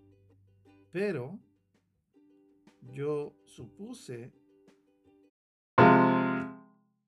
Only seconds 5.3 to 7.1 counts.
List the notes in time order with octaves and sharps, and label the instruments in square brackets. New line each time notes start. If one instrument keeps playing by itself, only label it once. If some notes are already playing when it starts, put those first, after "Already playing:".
[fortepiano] C3 F3 G#3